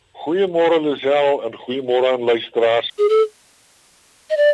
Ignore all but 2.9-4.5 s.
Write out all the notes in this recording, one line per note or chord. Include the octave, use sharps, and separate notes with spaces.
G#4
A4
D#5
D5